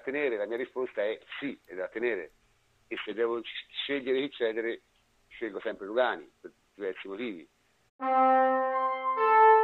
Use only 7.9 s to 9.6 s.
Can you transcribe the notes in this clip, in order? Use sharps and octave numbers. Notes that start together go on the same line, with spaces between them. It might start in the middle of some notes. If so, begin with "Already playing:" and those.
C4
C6
A4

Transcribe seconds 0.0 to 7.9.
tenere, la mia risposta è sì, è da tenere. E se devo scegliere di cedere, scelgo sempre Rugani, per diversi motivi.